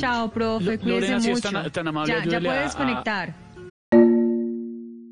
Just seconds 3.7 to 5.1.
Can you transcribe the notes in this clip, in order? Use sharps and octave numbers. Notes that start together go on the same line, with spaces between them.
A#3 F4 D5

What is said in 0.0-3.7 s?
Chao, profe, cuídese Lorena, si es mucho. tan- tan amable, ya, ya ayúdele a- puedes a- conectar.